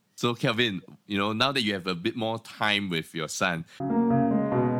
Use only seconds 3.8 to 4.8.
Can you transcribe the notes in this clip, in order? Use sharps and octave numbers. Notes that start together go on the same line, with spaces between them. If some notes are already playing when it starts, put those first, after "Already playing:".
Already playing: C#3 F#3
A#3
C#3
G#3
B2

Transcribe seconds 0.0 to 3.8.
So, Kelvin, you know, now that you have a bit more time with your son